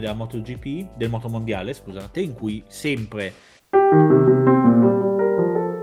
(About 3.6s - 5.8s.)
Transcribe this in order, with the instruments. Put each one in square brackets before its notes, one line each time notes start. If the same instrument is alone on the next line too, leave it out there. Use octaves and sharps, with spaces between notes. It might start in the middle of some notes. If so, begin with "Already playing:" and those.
[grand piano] G4
D#3
C3
C3
C4
A#2
G3
G3
A#4
F3
A4